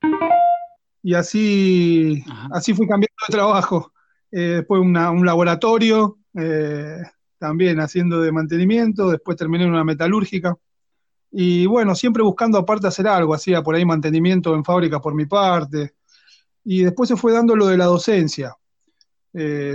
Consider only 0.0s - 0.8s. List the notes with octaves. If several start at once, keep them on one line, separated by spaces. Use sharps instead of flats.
D#4
G4
E4
F5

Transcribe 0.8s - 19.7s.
Y así, Ajá. así fui cambiando de trabajo. Eh, después una- un laboratorio, eh, también haciendo de mantenimiento, después terminé en una metalúrgica. Y bueno, siempre buscando aparte hacer algo, hacía por ahí mantenimiento en fábrica por mi parte. Y después se fue dando lo de la docencia. Eh,